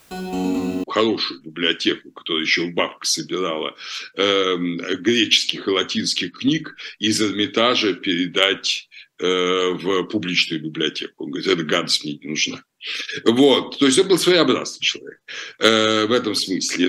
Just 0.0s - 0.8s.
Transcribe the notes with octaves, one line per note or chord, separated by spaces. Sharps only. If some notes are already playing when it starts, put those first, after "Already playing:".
F#3 F#4
F#2 C#4
A#3
F#2 C4